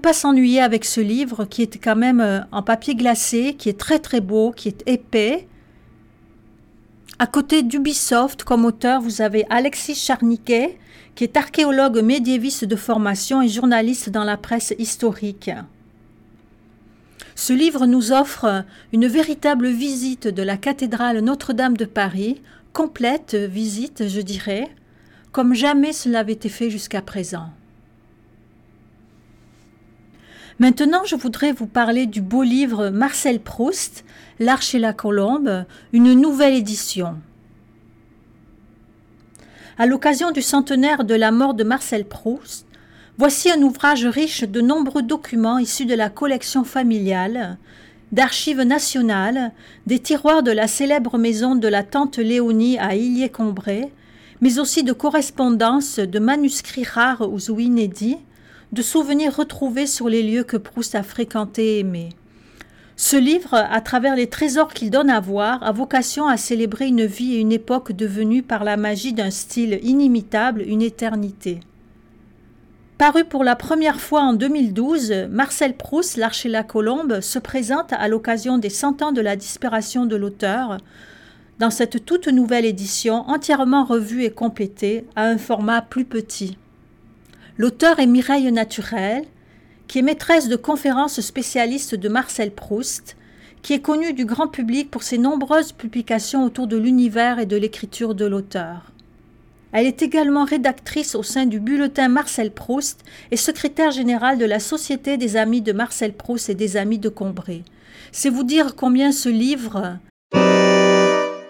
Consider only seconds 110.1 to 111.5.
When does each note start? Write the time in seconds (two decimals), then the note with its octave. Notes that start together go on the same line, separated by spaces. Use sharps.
110.34 F#3 C4 D#4 G4 B4 D5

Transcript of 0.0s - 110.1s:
pas s'ennuyer avec ce livre qui est quand même euh, en papier glacé, qui est très très beau, qui est épais. À côté d'Ubisoft comme auteur, vous avez Alexis Charniquet, qui est archéologue médiéviste de formation et journaliste dans la presse historique. Ce livre nous offre une véritable visite de la cathédrale Notre-Dame de Paris, complète visite, je dirais, comme jamais cela avait été fait jusqu'à présent. Maintenant, je voudrais vous parler du beau livre Marcel Proust, L'Arche et la Colombe, une nouvelle édition. À l'occasion du centenaire de la mort de Marcel Proust, voici un ouvrage riche de nombreux documents issus de la collection familiale, d'archives nationales, des tiroirs de la célèbre maison de la tante Léonie à Illier-Combray, mais aussi de correspondances, de manuscrits rares ou inédits, de souvenirs retrouvés sur les lieux que Proust a fréquentés et aimés. Ce livre, à travers les trésors qu'il donne à voir, a vocation à célébrer une vie et une époque devenues par la magie d'un style inimitable une éternité. Paru pour la première fois en 2012, Marcel Proust, L'Arche et la Colombe, se présente à l'occasion des cent ans de la disparition de l'auteur, dans cette toute nouvelle édition entièrement revue et complétée à un format plus petit. L'auteur est Mireille Naturel, qui est maîtresse de conférences spécialiste de Marcel Proust, qui est connue du grand public pour ses nombreuses publications autour de l'univers et de l'écriture de l'auteur. Elle est également rédactrice au sein du bulletin Marcel Proust et secrétaire générale de la Société des Amis de Marcel Proust et des Amis de Combray. C'est vous dire combien ce livre